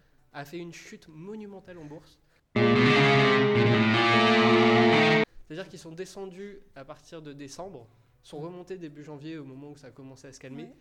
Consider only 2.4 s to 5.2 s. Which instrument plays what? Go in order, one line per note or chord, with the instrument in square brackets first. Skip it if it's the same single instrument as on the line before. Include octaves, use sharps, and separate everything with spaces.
[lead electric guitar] A#2 [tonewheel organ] G#3
[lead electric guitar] B2
D3
C#3
C3
A#2
A#2
A2
A#2
[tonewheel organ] A3
[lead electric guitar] D#3